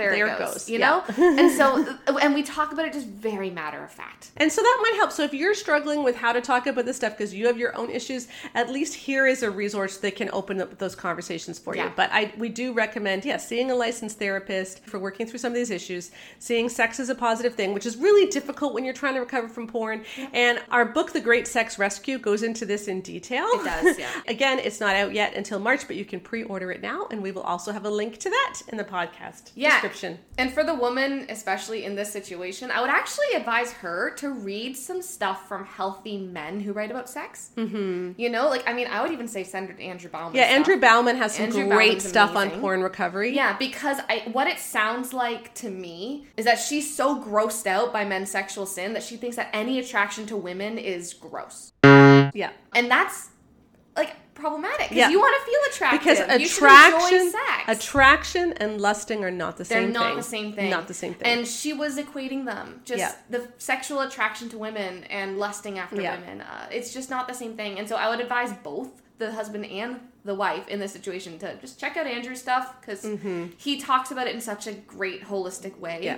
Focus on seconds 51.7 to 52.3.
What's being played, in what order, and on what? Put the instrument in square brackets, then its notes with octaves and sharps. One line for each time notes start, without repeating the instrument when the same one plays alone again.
[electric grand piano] C#3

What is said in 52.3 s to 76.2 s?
Yeah. And that's like problematic because Yeah. you want to feel attractive. because you attraction attraction and lusting are not the same thing. They're not thing the same thing. not the same thing And she was equating them. Just Yeah. the sexual attraction to women and lusting after Yeah. women. Uh, it's just not the same thing. And so I would advise both the husband and the wife in this situation to just check out Andrew's stuff because he talks about it in such a great holistic way Mm-hmm.